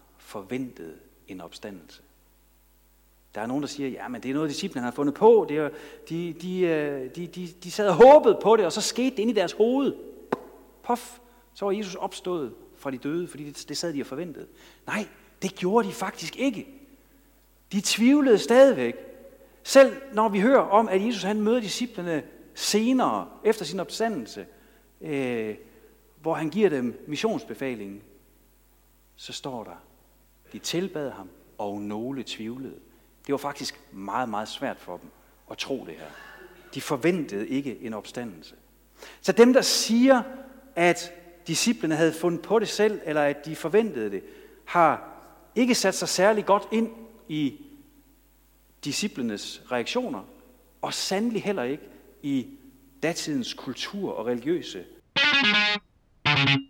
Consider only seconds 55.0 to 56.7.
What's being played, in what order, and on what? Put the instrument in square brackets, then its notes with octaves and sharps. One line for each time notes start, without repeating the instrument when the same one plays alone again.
[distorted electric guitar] C#4
D4
C#4
G#3
G#3
D3
C#3
C#3